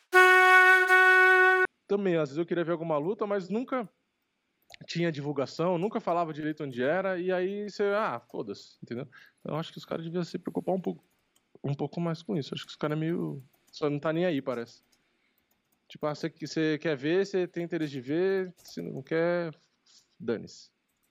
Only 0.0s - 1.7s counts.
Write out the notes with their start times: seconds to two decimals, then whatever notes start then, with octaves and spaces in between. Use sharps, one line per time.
0.13 F#4
0.88 F#4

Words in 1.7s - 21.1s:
também, às vezes eu queria ver alguma luta, mas nunca tinha divulgação, nunca falava direito onde era, e aí você, ah, foda-se, entendeu? Então acho que os caras deviam se preocupar um pouco, um pouco mais com isso. Acho que os caras é meio. Só não tá nem aí, parece. Tipo, ah, você, você quer ver, você tem interesse de ver, se não quer, dane-se.